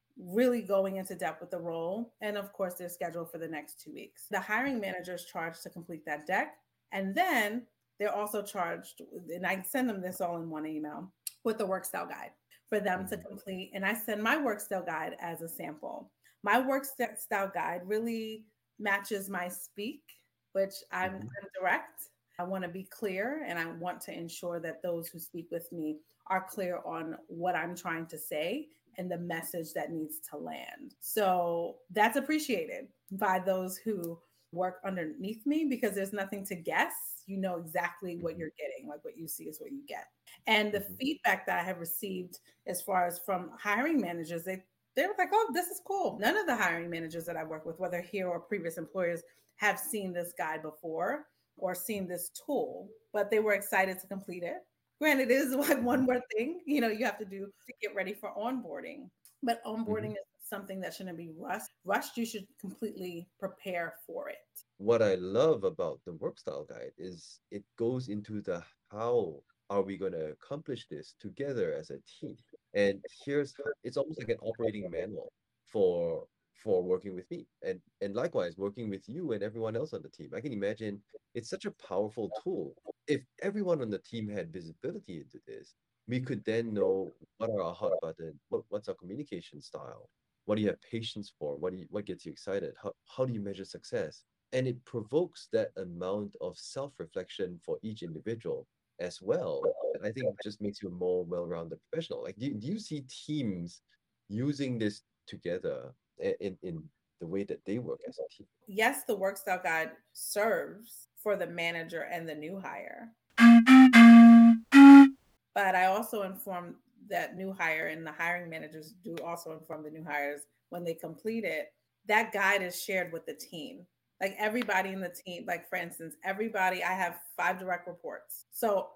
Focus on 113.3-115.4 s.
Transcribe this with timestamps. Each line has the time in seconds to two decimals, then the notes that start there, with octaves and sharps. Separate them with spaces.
113.39 A#3
113.67 C4
113.93 A#3
114.73 C#4